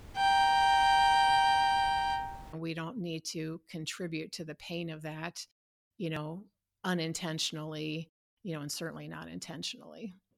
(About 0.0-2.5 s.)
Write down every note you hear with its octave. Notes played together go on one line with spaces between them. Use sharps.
G5 A#5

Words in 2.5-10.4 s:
and we don't need to contribute to the pain of that, you know, unintentionally, you know, and certainly not intentionally.